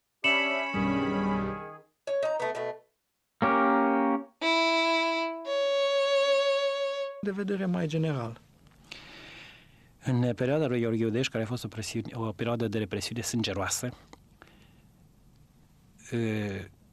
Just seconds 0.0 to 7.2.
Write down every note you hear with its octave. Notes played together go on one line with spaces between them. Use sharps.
C#4 D4 G4 E5 B5 C#7 E7 F#7
B1 G2 D#3 G3 G#4
C#5
D#4 A#5
A3 B3
B2 A3
A#3 C#4 G4 A#4
E4
C#5